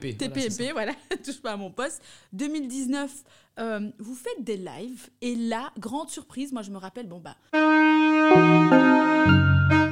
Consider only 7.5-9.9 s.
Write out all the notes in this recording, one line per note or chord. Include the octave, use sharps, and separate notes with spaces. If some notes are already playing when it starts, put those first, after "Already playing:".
D#4
E3 F#4
C4 D#4 A5 F6
F#2 C#3 F6
D#4